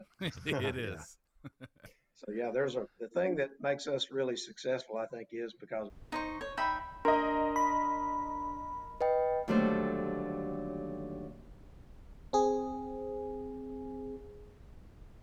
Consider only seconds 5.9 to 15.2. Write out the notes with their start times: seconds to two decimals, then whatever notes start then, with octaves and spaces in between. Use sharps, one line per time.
6.12 D#4 C5 C#6
6.41 C#5
6.57 D#4 E5 G5 B5
7.05 D4 A#4 D#5 A#5 C6
7.56 B5
9.01 B4 D#5 G5
9.48 D#2 D3 F#3 G3 A3 C5
12.33 C4 G#4